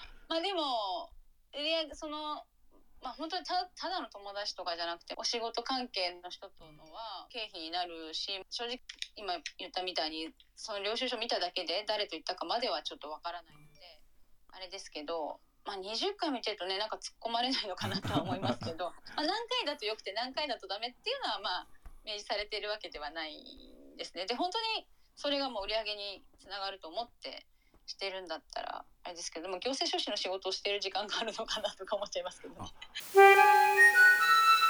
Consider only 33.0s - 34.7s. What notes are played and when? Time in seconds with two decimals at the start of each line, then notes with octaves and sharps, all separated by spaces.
33.15 G4
33.36 G#5
33.78 A#6
33.95 F#6
34.20 E6